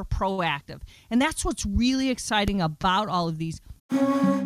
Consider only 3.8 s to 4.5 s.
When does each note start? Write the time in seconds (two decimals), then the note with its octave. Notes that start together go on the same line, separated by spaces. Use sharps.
3.91 C4 C#4
4.23 G3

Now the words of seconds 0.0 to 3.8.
proactive. And that's what's really exciting about all of these